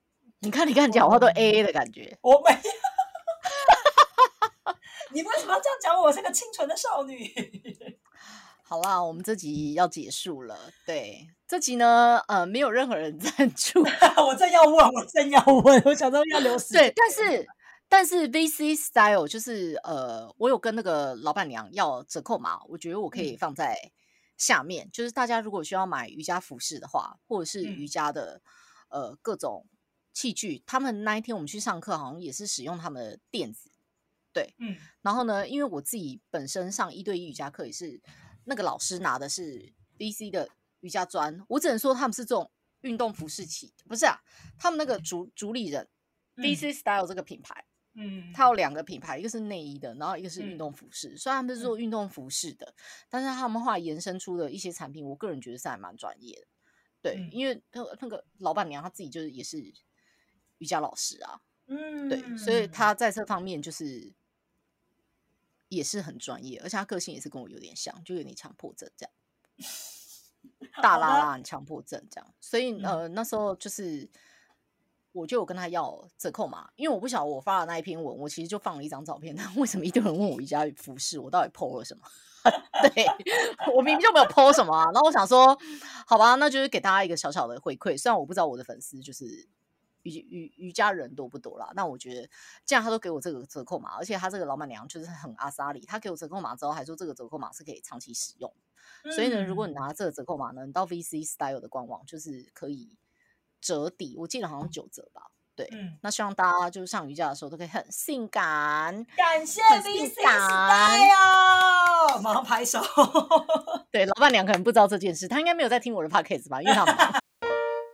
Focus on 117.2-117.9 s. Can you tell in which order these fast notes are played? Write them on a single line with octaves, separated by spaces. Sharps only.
A#4 A#5 D5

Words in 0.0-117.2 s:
你看，你看，你讲话都 A A 的感觉。我没有，你为什么要这样讲我？我是个清纯的少女。好啦，我们这集要结束了。对，这集呢，呃，没有任何人 赞助。我正要问，我正要问，我想到要留时间。对，但是 但是 VC Style 就是呃，我有跟那个老板娘要折扣码，我觉得我可以嗯放在 下面。就是大家如果需要买瑜伽服饰的话，或者是嗯瑜伽的、呃各种器具，他们那一天我们去上课，好像也是使用他们的垫子。嗯然后呢，因为我自己本身上一对一瑜伽课也是 那个老师拿的是 VC 的 瑜伽砖，我只能说他们是这种运动服饰企，不是啊，他们那个主主理人、嗯 VC Style 这个品牌。嗯，它有两个品牌，一个是内衣的，然后一个是运嗯动服饰。虽然他们是做运动服饰的，但是他们后来延伸出的一些产品，我个人觉得是还蛮专业的。对，嗯因为那个那个老板娘她自己就是也是瑜伽老师啊，嗯对，所以她在这方面就是也是很专业，而且她个性也是跟我有点像，就有点强迫症这样，大拉拉很强迫症这样。所以嗯呃，那时候就是。我就有跟他要折扣嘛，因为我不晓得我发的那一篇文，我其实就放了一张照片，但 为什么一堆人问我瑜伽服饰，我到底 PO 了什么？对 我明明就没有 PO 什么啊。然后我想说，好吧，那就是给大家一个小小的回馈。虽然我不知道我的粉丝就是瑜瑜瑜伽人多不多啦，那我觉得既然他都给我这个折扣码，而且他这个老板娘就是很阿莎里，他给我折扣码之后还说这个折扣码是可以长期使用。所以呢，如果你拿这个折扣码呢，你到 VC Style 的官网就是可以 折抵，我记得好像九折吧。对，嗯那希望大家就是上瑜伽的时候都可以很性感。感谢 VC Style，马上拍手，对，老板娘可能不知道这件事，她应该没有在听我的 podcast 吧，因为她